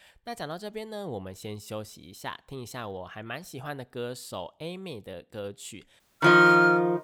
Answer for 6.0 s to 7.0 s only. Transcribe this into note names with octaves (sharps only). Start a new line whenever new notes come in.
D#3 F3 D#4 F6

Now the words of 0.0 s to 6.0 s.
那讲到这边呢，我们先休息一下，听一下我还蛮喜欢的歌手 A 妹的歌曲